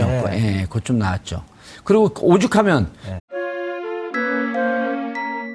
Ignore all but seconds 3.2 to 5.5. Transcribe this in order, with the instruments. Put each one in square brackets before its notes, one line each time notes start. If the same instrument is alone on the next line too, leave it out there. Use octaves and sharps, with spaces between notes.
[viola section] F4 [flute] C#5
[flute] A4
[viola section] A#3 C#4 [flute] B4 [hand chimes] E6 G#6 B6
[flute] C5 [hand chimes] F5
[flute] A#5 [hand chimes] B6